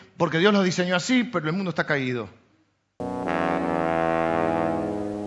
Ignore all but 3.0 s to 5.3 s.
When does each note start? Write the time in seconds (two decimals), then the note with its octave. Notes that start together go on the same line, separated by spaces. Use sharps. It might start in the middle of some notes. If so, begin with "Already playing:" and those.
Already playing: F#2 B2
3.25 E2
3.60 E2
4.28 G#2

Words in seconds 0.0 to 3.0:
porque Dios los diseñó así, pero el mundo está caído.